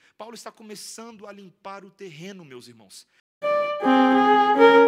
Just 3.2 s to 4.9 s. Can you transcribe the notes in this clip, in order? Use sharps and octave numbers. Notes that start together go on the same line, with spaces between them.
D5
C4 G#4
G#4
C#4 A#4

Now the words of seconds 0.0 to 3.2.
Paulo está começando a limpar o terreno, meus irmãos.